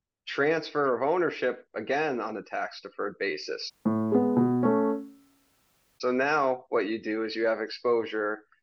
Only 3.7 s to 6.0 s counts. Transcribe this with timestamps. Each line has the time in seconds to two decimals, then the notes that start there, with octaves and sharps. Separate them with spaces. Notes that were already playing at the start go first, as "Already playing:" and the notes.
3.85 A2
4.12 G#3 B3
4.37 B2
4.63 A3 C#4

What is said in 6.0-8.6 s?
So now what you do is you have exposure